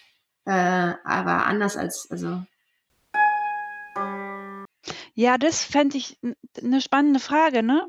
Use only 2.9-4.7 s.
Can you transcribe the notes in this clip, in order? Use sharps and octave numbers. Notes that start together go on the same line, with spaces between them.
G#5
G3